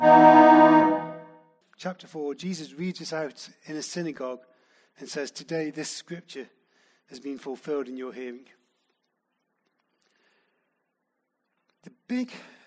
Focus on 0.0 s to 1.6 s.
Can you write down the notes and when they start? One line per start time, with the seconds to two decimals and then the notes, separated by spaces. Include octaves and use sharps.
0.01 E3 B3 D#4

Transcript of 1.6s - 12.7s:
chapter 4, Jesus reads this out in a synagogue and says, Today this scripture has been fulfilled in your hearing. The big